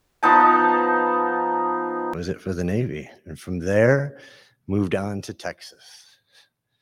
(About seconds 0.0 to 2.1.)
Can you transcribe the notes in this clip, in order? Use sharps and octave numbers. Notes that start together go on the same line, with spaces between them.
F3 B3 D#4 A5